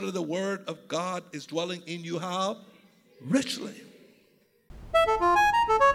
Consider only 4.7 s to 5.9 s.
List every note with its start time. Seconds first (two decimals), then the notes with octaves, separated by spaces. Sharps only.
4.94 E5
5.07 A4
5.21 F4
5.36 G#5
5.53 A#5
5.69 A4
5.80 C#5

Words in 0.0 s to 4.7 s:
that the word of God is dwelling in you how? Richly.